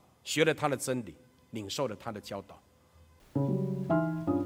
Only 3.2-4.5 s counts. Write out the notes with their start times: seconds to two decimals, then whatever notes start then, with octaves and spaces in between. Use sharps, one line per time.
3.35 C#3
3.48 C#3 F#3 G3
3.89 E3 D#4 E5 G#5 C6 F6
4.27 G2 C#4 F4 D#6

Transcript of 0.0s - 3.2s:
学了他的真理，领受了他的教导，